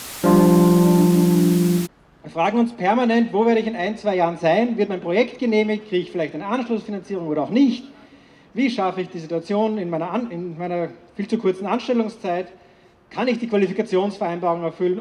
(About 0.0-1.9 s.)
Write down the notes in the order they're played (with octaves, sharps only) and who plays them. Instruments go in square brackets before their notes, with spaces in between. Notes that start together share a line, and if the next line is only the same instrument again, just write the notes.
[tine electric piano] F3 G3 F4 [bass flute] D4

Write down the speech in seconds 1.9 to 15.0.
Wir fragen uns permanent, wo werde ich in ein, zwei Jahren sein? Wird mein Projekt genehmigt? Kriege ich vielleicht eine Anschlussfinanzierung oder auch nicht? Wie schaffe ich die Situation in meiner, in meiner viel zu kurzen Anstellungszeit? Kann ich die Qualifikationsvereinbarung erfüllen?